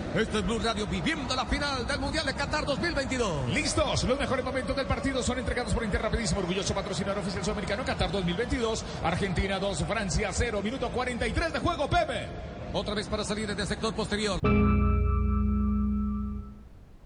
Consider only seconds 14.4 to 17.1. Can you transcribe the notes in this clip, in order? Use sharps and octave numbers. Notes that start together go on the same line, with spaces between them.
B1 F2 G#3 D6 E6